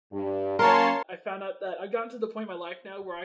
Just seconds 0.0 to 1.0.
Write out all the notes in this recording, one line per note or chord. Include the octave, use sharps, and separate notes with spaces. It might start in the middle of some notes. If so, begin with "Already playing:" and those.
G2
F#3 A#3 C#4 A#4 C#5 A5 C6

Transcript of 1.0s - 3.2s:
I found out that I've gotten to the point in my life now where I